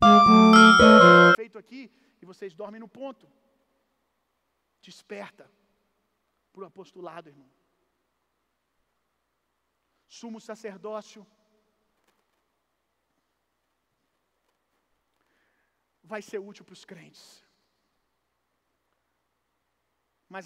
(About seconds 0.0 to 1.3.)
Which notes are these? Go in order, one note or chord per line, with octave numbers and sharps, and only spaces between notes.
G#3 F5 D6
F#3 A3
E6 F6
A3 B4 C#5 D#5
F3 C5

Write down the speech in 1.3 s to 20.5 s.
feito aqui, e vocês dormem no ponto. Desperta para o apostolado, irmão. Sumo sacerdócio. Vai ser útil para os crentes. Mas